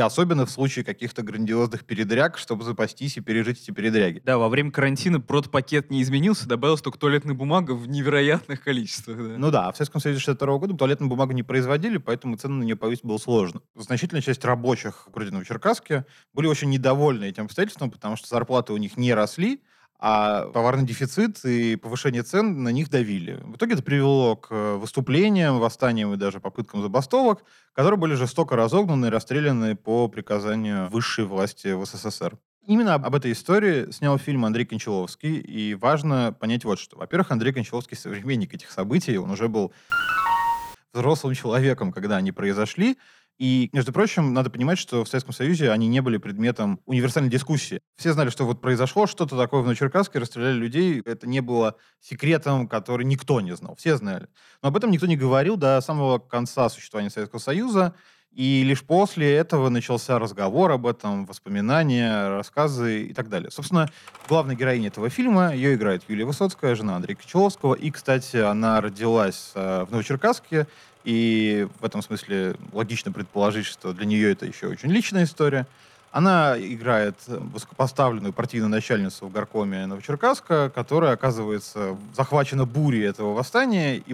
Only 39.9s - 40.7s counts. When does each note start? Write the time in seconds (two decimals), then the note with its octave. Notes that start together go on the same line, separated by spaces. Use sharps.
39.92 F6
40.00 F#6
40.09 E6
40.17 C#6
40.26 A#5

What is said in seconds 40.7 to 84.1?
взрослым человеком, когда они произошли, и, между прочим, надо понимать, что в Советском Союзе они не были предметом универсальной дискуссии. Все знали, что вот произошло что-то такое в Новочеркасске, расстреляли людей. Это не было секретом, который никто не знал. Все знали. Но об этом никто не говорил до самого конца существования Советского Союза. И лишь после этого начался разговор об этом, воспоминания, рассказы и так далее. Собственно, главная героиня этого фильма, ее играет Юлия Высоцкая, жена Андрея Кочеловского. И, кстати, она родилась э, в Новочеркасске, и в этом смысле логично предположить, что для нее это еще очень личная история. Она играет высокопоставленную партийную начальницу в горкоме Новочеркасска, которая оказывается захвачена бурей этого восстания и